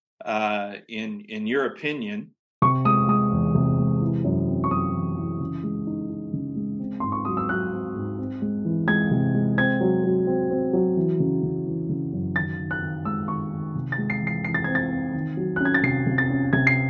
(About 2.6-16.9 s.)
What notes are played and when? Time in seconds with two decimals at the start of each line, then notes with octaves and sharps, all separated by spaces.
2.62 C3 C#6
2.85 G#3 D#6
3.08 G#3 D#6
3.32 E2
3.55 C3
3.78 G#3
4.01 E3
4.25 F#2
4.48 C4
4.64 C#6
4.71 F#2 D#6
4.94 E3
5.17 E3
5.40 C#3
5.64 G#3
5.87 D#4
6.10 D#4
6.33 C#3
6.56 G#3
6.79 C4
7.00 G#2 C6
7.12 C#6
7.25 F#3 D#6
7.37 E6
7.49 F#3 F#6
7.72 C4
7.95 G#2
8.19 C4
8.42 G#3
8.65 E3
8.88 G#3 G#6
9.11 C3
9.34 G#3
9.58 C4 G#6
9.81 F#3
10.04 F#3
10.27 C4
10.51 C4
10.73 F#3
10.97 E3
11.20 C#3
11.43 C#3
11.66 E3
11.89 C#3
12.13 F#2
12.36 D#3 A6
12.59 D#3
12.71 F#6
12.82 D#3
13.05 G#3 E6
13.28 D#3 C#6
13.52 D#3
13.75 C3
13.92 A6
13.98 G#3
14.10 C7
14.21 E3
14.27 C7
14.44 E3 C7
14.54 A6
14.64 C4 G#6
14.75 A6
14.91 C4
15.14 D#3
15.37 F#3
15.56 F#6
15.60 C#4 G#6
15.74 A6
15.83 C3 C7
16.07 C3
16.18 A6
16.30 C#4
16.53 C3 G#6
16.67 C7